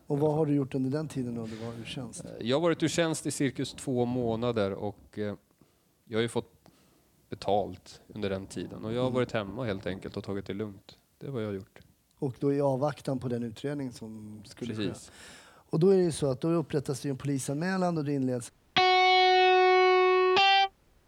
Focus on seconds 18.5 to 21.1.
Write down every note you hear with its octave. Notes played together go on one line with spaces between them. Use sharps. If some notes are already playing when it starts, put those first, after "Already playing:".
F#4
G4